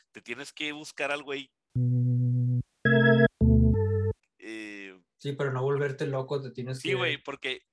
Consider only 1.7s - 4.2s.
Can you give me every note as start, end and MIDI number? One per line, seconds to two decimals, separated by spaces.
1.75 2.60 47
2.85 3.26 48
2.85 3.26 57
2.85 3.26 70
2.85 3.26 76
2.85 3.26 92
3.41 3.73 38
3.41 3.73 47
3.41 3.73 57
3.74 4.11 43
3.74 4.11 69